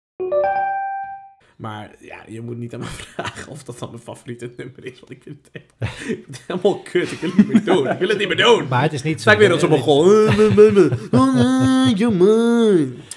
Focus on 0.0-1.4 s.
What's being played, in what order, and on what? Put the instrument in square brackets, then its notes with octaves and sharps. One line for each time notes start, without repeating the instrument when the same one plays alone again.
[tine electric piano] F#4
D5
G5
G5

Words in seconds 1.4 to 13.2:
Maar ja, je moet niet aan me vragen of dat dan mijn favoriete nummer is. Want ik vind het echt ik vind het helemaal kut. Ik wil het niet meer doen. Ik wil het niet meer doen. Maar het is niet Sta zo. ik weer als een jongen.